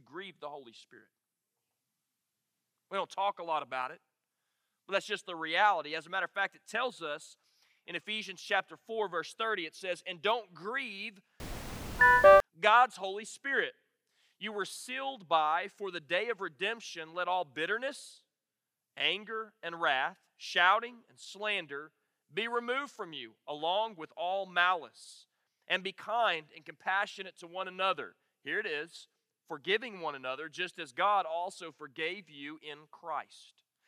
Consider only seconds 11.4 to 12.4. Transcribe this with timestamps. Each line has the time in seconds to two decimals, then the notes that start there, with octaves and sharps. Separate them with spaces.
12.01 B4 A6
12.24 G4 D5